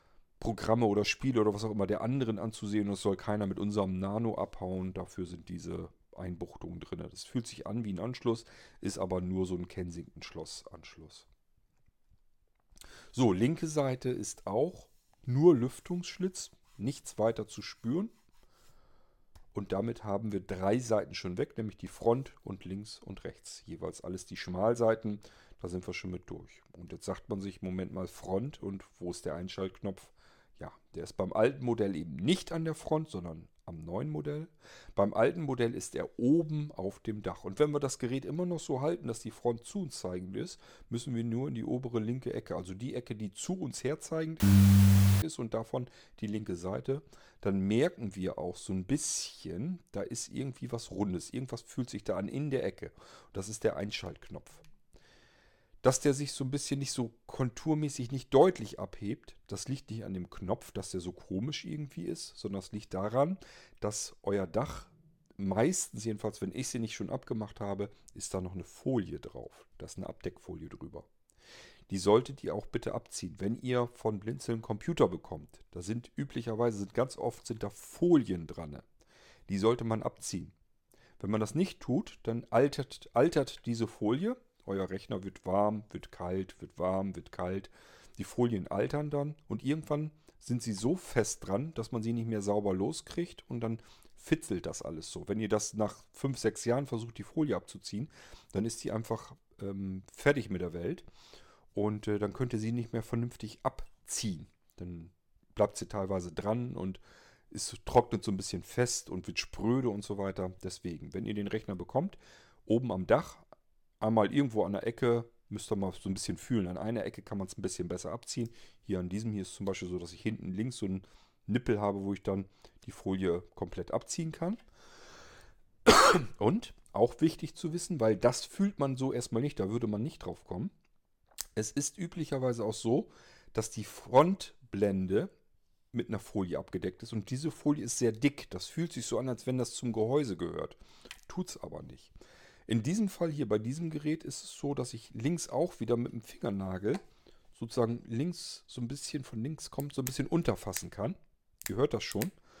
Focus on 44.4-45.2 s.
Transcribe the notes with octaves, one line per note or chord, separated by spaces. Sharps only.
G2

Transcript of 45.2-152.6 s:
ist und davon die linke Seite, dann merken wir auch so ein bisschen, da ist irgendwie was Rundes. Irgendwas fühlt sich da an in der Ecke. Das ist der Einschaltknopf. Dass der sich so ein bisschen nicht so konturmäßig nicht deutlich abhebt, das liegt nicht an dem Knopf, dass der so komisch irgendwie ist, sondern es liegt daran, dass euer Dach meistens, jedenfalls wenn ich sie nicht schon abgemacht habe, ist da noch eine Folie drauf. Da ist eine Abdeckfolie drüber. Die solltet ihr auch bitte abziehen, wenn ihr von Blinzeln Computer bekommt. Da sind üblicherweise, sind ganz oft sind da Folien dran. Die sollte man abziehen. Wenn man das nicht tut, dann altert, altert diese Folie euer Rechner wird warm, wird kalt, wird warm, wird kalt. Die Folien altern dann und irgendwann sind sie so fest dran, dass man sie nicht mehr sauber loskriegt und dann fitzelt das alles so. Wenn ihr das nach 5, 6 Jahren versucht, die Folie abzuziehen, dann ist die einfach ähm, fertig mit der Welt und äh, dann könnt ihr sie nicht mehr vernünftig abziehen. Dann bleibt sie teilweise dran und es trocknet so ein bisschen fest und wird spröde und so weiter. Deswegen, wenn ihr den Rechner bekommt, oben am Dach einmal irgendwo an der Ecke, müsst ihr mal so ein bisschen fühlen. An einer Ecke kann man es ein bisschen besser abziehen. Hier an diesem hier ist zum Beispiel so, dass ich hinten links so einen Nippel habe, wo ich dann die Folie komplett abziehen kann. Und auch wichtig zu wissen, weil das fühlt man so erstmal nicht, da würde man nicht drauf kommen. Es ist üblicherweise auch so, dass die Frontblende mit einer Folie abgedeckt ist und diese Folie ist sehr dick. Das fühlt sich so an, als wenn das zum Gehäuse gehört. Tut es aber nicht. In diesem Fall hier bei diesem Gerät ist es so, dass ich links auch wieder mit dem Fingernagel sozusagen links so ein bisschen von links kommt, so ein bisschen unterfassen kann. Ihr hört das schon.